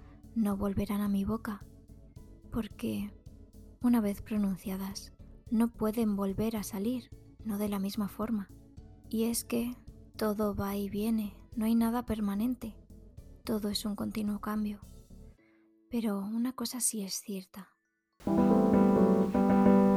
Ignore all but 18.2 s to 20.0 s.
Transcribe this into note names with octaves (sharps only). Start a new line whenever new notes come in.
E3 G3
G3 B3
A3 C4
G3 B3
F#3 A3
G3 B3
G3 B3
G3 B3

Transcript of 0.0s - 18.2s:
no volverán a mi boca, porque, una vez pronunciadas, no pueden volver a salir, no de la misma forma. Y es que todo va y viene, no hay nada permanente, todo es un continuo cambio. Pero una cosa sí es cierta.